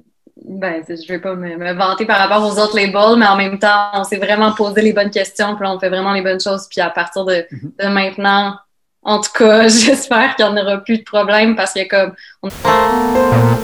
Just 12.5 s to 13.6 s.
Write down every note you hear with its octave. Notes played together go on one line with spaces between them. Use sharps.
A3 A#3 C5
B3
C5
A#2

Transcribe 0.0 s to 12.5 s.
ben, je vais pas me, vanter par rapport aux autres labels, mais en même temps, on s'est vraiment posé les bonnes questions, puis on fait vraiment les bonnes choses, puis à partir de, mhm. maintenant, en tout cas, j'espère qu'il n'y en aura plus de problème parce que comme on